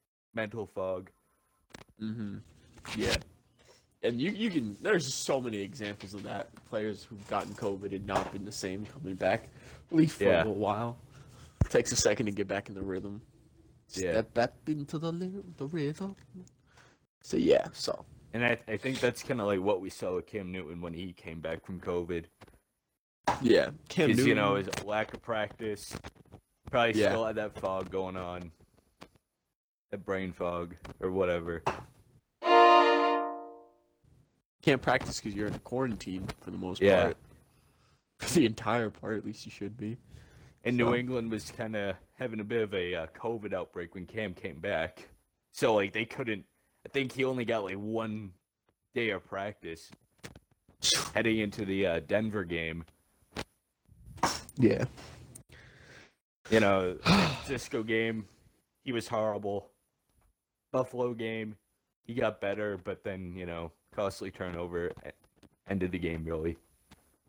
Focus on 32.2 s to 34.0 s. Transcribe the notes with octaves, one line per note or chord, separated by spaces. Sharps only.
D4 F4 A#4 D#5